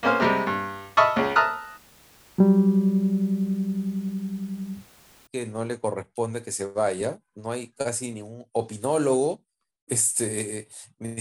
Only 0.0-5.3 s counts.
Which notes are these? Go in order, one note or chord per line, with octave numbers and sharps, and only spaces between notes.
A#3 B3 C#4 C5 F5
C3 G3 G#3
G2
D#5 E5 A5 B5 C#6 F6
C#2 C#3
E5 A5 A#5 D#6 F6 F#6
F#3 G3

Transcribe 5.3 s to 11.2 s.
que no le corresponde que se vaya. No hay casi ningún opinólogo este, ni